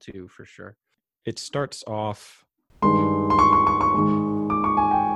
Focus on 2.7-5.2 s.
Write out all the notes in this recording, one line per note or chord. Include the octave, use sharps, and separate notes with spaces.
G2 D#3 G#3 C6
C6
C#6
C#6
C#6
C#6
G#2 D#3 G#3
D6
C#6
G#5
G5